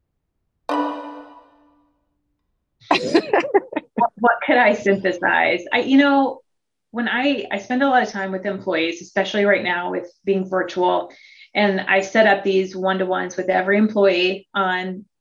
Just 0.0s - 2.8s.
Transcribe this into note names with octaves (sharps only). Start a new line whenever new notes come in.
D4 D#5 B5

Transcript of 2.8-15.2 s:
what, what could I synthesize? I, you know, when I I spend a lot of time with employees, especially right now with being virtual, and I set up these one to ones with every employee on